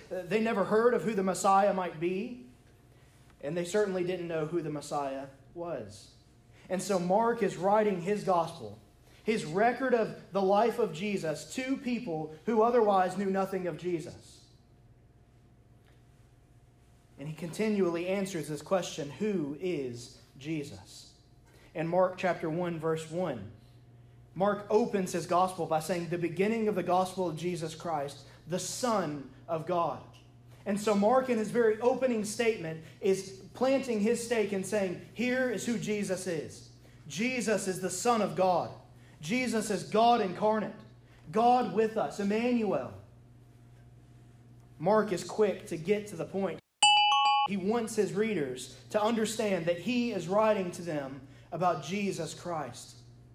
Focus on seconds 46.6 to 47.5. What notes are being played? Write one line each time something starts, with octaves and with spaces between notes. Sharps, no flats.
G#5 E7 F#7
G#5
C#6
G#5